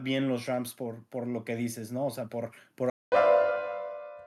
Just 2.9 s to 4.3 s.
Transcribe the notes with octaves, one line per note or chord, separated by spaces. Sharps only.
B4 C5 D5 E5 F5